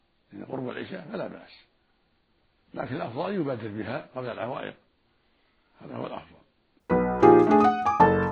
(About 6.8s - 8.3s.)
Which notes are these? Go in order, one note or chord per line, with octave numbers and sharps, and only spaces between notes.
B1 B4
A#2 F3 D#4 F4 G4 G#4
A3 D4 G#4
F#5 D#6
G#5 D6
F#1 A4 A5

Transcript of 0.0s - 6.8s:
إلا قرب العشاء فلا بأس. لكن الأفضل يبادر بها قبل العوائق. هذا هو الأفضل.